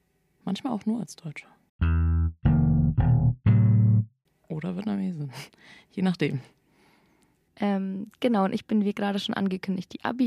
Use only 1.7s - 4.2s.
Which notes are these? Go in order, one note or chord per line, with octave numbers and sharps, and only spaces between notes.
E2
F1 D#3 A#3
D#1 B2
A2 C3 F#3